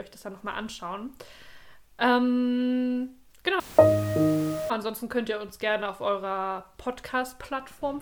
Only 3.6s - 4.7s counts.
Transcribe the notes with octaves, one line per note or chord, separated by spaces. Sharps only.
G#2 D#5
D#3